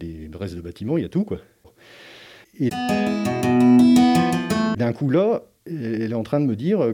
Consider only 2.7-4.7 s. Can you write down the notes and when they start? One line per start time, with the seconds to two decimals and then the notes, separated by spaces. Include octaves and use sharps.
2.71 B3
2.89 G#3
3.06 E4
3.25 B2
3.43 B2
3.60 E4
3.79 E4
3.96 B3
4.15 F3
4.32 F3
4.50 A3